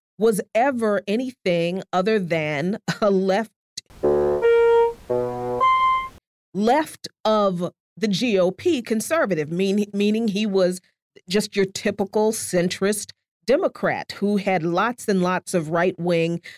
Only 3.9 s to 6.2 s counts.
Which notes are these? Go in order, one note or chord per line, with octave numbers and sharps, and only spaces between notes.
D2
A#4
B2
C6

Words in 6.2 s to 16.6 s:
left of the GOP conservative, mean, meaning he was just your typical centrist Democrat who had lots and lots of right wing